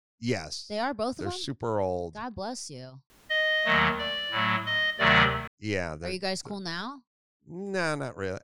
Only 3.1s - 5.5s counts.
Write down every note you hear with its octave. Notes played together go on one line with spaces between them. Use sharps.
D#5
D#2 D#3 F#3 A3
D5
A2 F#3 A3
D#5
D2 C3 D#3 F#3 A3 D5